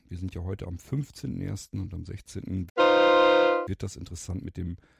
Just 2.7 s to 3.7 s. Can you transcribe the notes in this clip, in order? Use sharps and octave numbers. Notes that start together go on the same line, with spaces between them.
D#4 F4 B4 C5